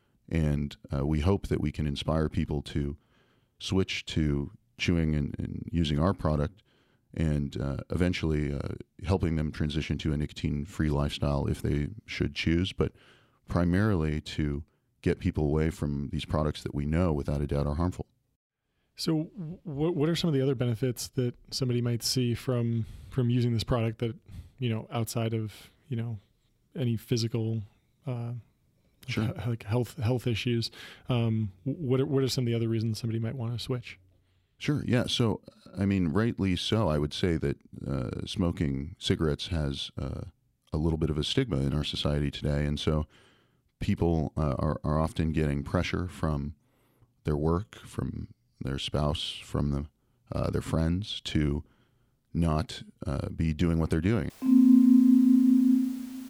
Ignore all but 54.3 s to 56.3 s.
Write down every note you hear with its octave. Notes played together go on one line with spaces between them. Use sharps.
A#3 C4